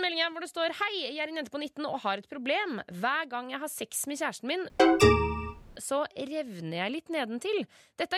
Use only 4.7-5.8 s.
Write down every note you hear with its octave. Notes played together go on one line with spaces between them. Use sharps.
E4 G4 C5 F#5
D#2 A2 G#4 A#5 D6 E7